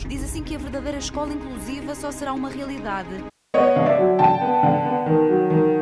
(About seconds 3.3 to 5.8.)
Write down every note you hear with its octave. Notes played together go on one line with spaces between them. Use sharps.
B3 C#5 D#5
D3 F5
D5 E5
F#3
D3 G5 A5
B3
D3
B3
D#3
F#3
D#3